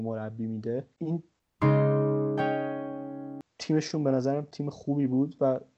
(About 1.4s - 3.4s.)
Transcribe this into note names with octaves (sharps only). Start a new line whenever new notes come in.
C#3 G#3 D#4 C6 D6 A#6
C#4 C#5 D#5 G5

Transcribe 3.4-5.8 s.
تیمشون به نظرم تیم خوبی بود و